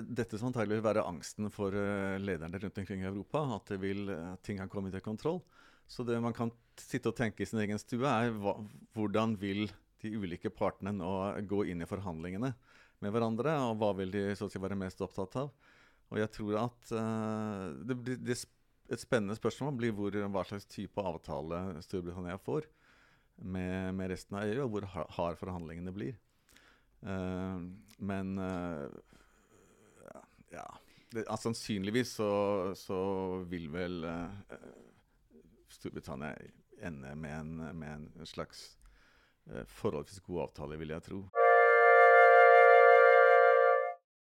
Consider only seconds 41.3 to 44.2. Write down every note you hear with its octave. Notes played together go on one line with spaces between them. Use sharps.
A#4 C5 D5 F5